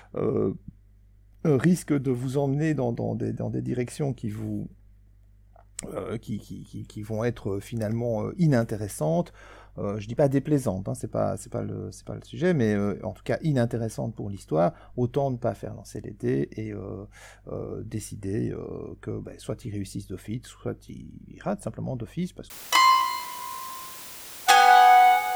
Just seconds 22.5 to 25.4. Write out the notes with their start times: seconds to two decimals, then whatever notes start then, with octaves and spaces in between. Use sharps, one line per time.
22.73 B5 C6
24.48 B3 G4 F#5 G#5